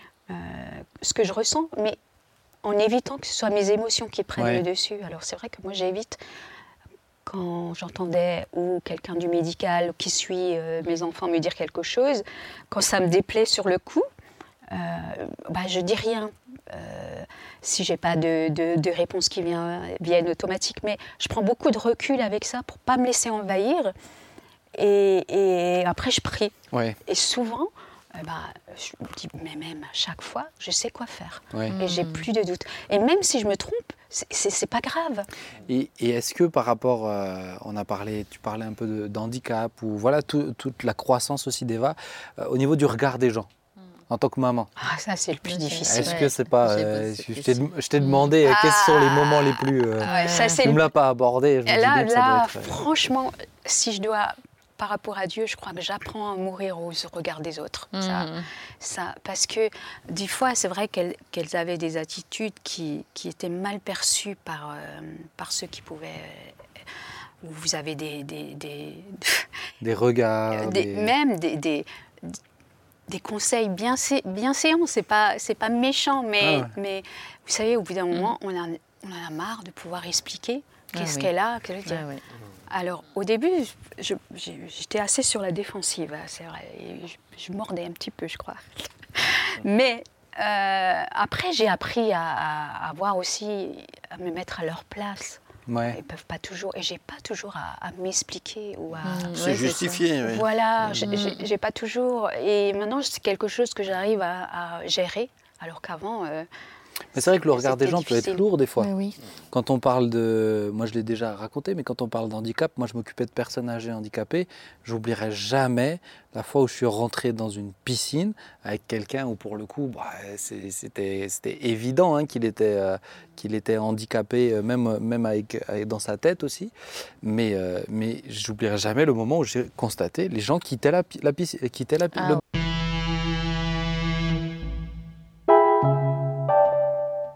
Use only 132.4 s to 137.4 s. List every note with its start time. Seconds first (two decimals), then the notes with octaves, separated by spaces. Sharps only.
132.55 F#1 E3
134.62 A1
135.48 F4 G#4 E5 G5 G#5 B5
135.83 C#3 E5
136.49 D5 G5 A5
136.73 D5